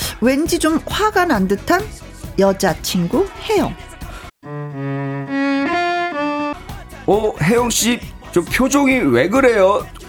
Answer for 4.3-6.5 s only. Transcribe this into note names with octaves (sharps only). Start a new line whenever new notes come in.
D3
C#3
C#4
F4
D4